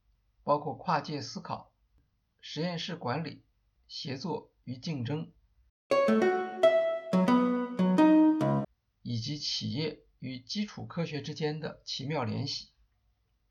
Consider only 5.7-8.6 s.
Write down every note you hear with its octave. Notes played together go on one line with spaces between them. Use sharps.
C#5
A3
F#4
E5
F#3
B3
F#3
D#4
C#2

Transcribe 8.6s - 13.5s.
以及企业与基础科学之间的奇妙联系。